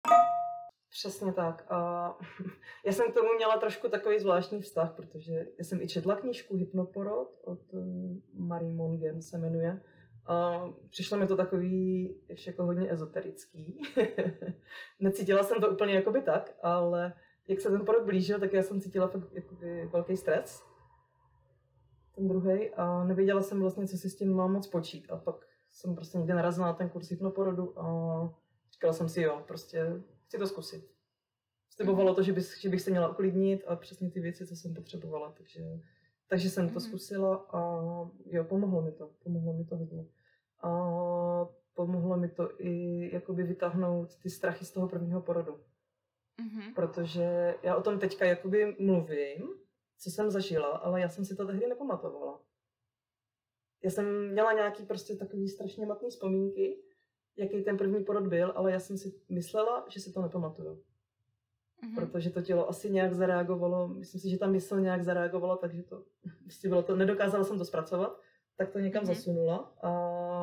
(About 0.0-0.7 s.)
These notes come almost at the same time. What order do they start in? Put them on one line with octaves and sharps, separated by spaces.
A#5 D#6 F5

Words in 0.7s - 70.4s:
Přesně tak. A já jsem k tomu měla trošku takový zvláštní vztah, protože já jsem i četla knížku Hypnoporod od uh, Marie Mongen se jmenuje. A přišlo mi to takový ještě jako hodně ezoterický. Necítila jsem to úplně jakoby tak, ale jak se ten porod blížil, tak já jsem cítila fakt jakoby velký stres ten druhý a nevěděla jsem vlastně, co si s tím mám moc počít. A pak jsem prostě někde narazila na ten kurz hypnoporodu a říkala jsem si, jo, prostě chci to zkusit. Slibovalo to, že, bys, že bych se měla uklidnit a přesně ty věci, co jsem potřebovala. Takže, takže jsem to mhm. zkusila a jo, pomohlo mi to. Pomohlo mi to hodně. A pomohlo mi to i jakoby vytáhnout ty strachy z toho prvního porodu. Mhm. Protože já o tom teďka jakoby mluvím, co jsem zažila, ale já jsem si to tehdy nepamatovala. Já jsem měla nějaký prostě takový strašně matný vzpomínky, jaký ten první porod byl, ale já jsem si myslela, že si to nepamatuju. Mhm. Protože to tělo asi nějak zareagovalo, myslím si, že ta mysl nějak zareagovala, takže to prostě bylo to, nedokázala jsem to zpracovat, tak to někam Mhm. zasunula, a,